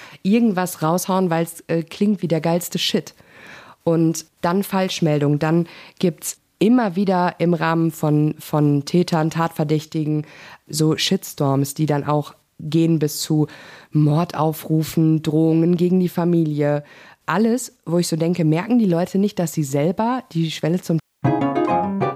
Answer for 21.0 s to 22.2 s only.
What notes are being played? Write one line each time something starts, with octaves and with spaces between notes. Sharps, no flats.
C#3 D#4 E4 G#4
C#3 B3 C#4
D#4 F4 G#4
F#2 F3 B3 D#5 G#5 C6
G3
C#3 F#4 G4 B4 D5